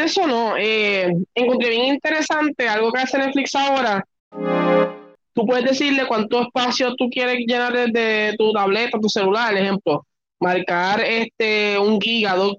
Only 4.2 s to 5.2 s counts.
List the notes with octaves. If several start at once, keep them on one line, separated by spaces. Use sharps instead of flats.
F3 G#3 C4 D4 G#4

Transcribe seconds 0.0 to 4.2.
de eso, no. Eh, encontré bien interesante algo que hace Netflix ahora.